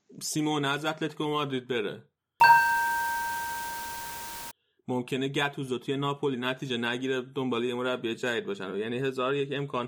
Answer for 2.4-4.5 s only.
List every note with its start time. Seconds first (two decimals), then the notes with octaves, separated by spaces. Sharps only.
2.41 A#5 G6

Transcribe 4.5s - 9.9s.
ممکنه گتوزو توی ناپولی نتیجه نگیره دنبال یه مربی جدید باشن یعنی هزار یک امکان